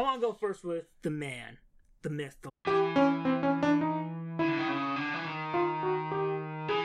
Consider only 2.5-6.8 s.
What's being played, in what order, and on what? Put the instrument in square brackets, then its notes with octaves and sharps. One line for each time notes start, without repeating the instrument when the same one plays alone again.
[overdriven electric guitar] E3 [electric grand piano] G4
[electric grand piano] C#4
C4
C#4
D4
D#4
[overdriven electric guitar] D#3 [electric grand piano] E4
[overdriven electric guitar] D3
D#3
C#3
D3
E3
D#3
[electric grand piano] F4
F#4
G4
[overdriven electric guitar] E3 [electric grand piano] G#4